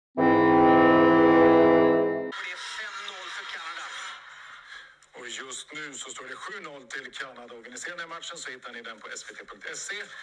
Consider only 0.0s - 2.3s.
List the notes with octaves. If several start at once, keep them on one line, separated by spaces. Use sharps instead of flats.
G#2 E3 C4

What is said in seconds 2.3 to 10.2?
Och det är 5-0 för Kanada. Och just nu så står det 7-0 till Kanada. Och vill ni se den här matchen så hittar ni den på svt.se